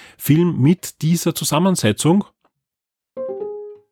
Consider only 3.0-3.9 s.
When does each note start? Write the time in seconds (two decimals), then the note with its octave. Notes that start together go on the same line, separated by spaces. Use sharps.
3.17 C5
3.28 G4
3.40 G#4